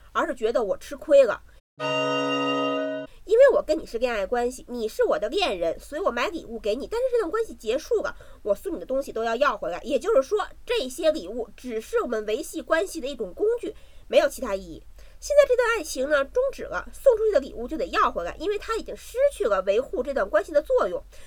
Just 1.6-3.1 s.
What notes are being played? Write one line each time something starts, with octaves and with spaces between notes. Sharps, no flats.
C#3 B4 D#5 A#5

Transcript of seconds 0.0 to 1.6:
而是觉得我吃亏了，